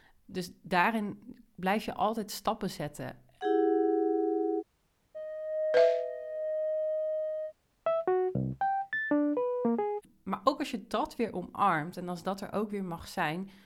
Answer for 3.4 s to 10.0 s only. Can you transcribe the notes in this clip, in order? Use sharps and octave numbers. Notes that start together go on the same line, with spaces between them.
E4 G4 G#4 F#5
D#5
B4 E5
E5
F#4
C2
G5
A6
D4
B4
A#3
G#4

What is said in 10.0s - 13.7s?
Maar ook als je dat weer omarmt en als dat er ook weer mag zijn,